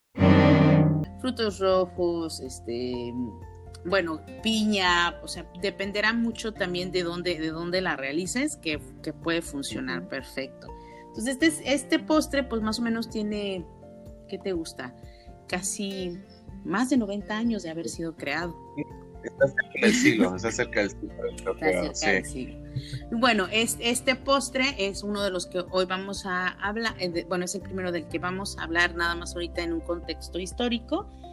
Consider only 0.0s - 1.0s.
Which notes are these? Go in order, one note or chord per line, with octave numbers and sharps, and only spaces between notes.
F#2 D#3 G3 C4 D4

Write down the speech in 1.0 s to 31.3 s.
frutos rojos, este, bueno, piña, o sea, dependerá mucho también de dónde, de dónde la realices, que, puede funcionar perfecto. Entonces, este, este postre, pues más o menos tiene, ¿qué te gusta? Casi más de 90 años de haber sido creado. Está cerca del siglo, está cerca del siglo. Bueno, es, este postre es uno de los que hoy vamos a hablar, eh, bueno, es el primero del que vamos a hablar nada más ahorita en un contexto histórico.